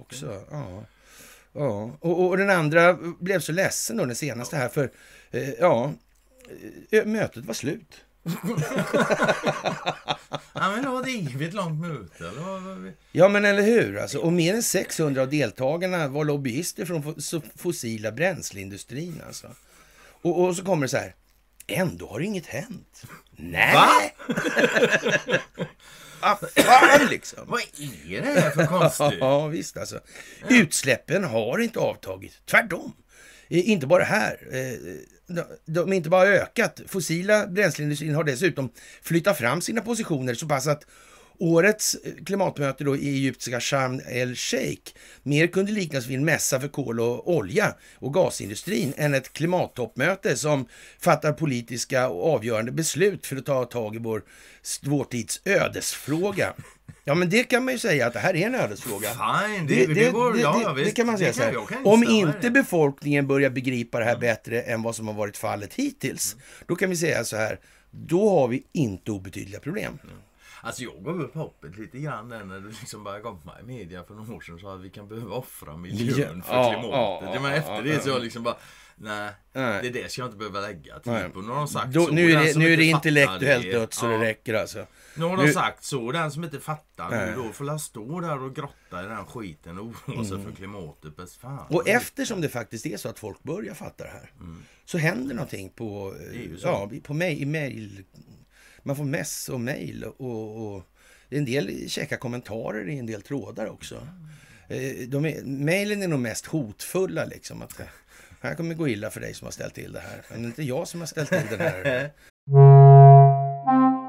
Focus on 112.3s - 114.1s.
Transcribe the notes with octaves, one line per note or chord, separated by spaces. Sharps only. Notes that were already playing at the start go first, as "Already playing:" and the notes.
C#3
C4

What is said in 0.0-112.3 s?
också. Ja. Ja. Och, och den andra blev så ledsen då, den senaste här, för eh, ja, mötet var slut. Ja, men det var ett evigt långt möte. Vi- Ja, men eller hur? Alltså, och mer än 600 av deltagarna var lobbyister från fossila bränsleindustrin. Alltså. Och, och så kommer det så här. Ändå har inget hänt. Nej! Va? Vad fan liksom? vad är det här för konstigt? Ja, visst alltså. Utsläppen har inte avtagit. Tvärtom. Eh, inte bara här. Eh, de- har inte bara ökat. Fossila bränsleindustrin har dessutom flyttat fram sina positioner så pass att årets eh, klimatmöte då i egyptiska Sharm el-Sheikh mer kunde liknas vid en mässa för kol och olja och gasindustrin än ett klimattoppmöte som fattar politiska och avgörande beslut för att ta tag i vår vår tids ödesfråga. Ja, men det kan man ju säga att det här är en ödesfråga. Fine, det, det, går... det, ja, det, ja, visst. det kan man säga jag kan Om inte det. befolkningen börjar begripa det här bättre än vad som har varit fallet hittills, då kan vi säga så här, då har vi inte obetydliga problem. Alltså jag gav upp hoppet lite grann där när det liksom började komma i media för några år sedan så att vi kan behöva offra miljön för Ja, klimatet. ja, Ja, men ja, efter ja, det så ja. jag liksom bara Nej, Nej. det där ska jag inte behöva lägga tid Nej. på. Nu har de sagt Då, så. nu är det, nu är det intellektuellt det- dött så ja. det räcker alltså. Nu har de Nu- sagt så. Den som inte fattar Nej. nu då får la stå där och grotta i den skiten och oroa sig för klimatet. Bäst fan. Och eftersom det faktiskt är så att folk börjar fatta det här, så händer någonting på, Mm. Det är ja, på mail, i mail. Man får mess och mail och, och en del käcka kommentarer i en del trådar också. Eh, De är, mailen är nog mest hotfulla liksom. Att, här kommer gå illa för dig som har ställt till det här. Men det är inte jag som har ställt till det här.